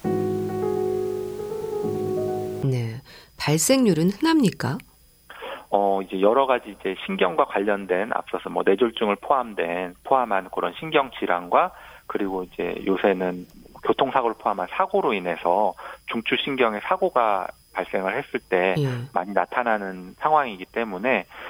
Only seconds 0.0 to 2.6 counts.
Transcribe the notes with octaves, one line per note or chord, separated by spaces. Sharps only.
G#1 G#2 E3 F#4
F#4
G#4
F#4
G#4
A4
A4
G#4
A1 G#2 D#3 F#4
F#4
F#4
D#5
F#5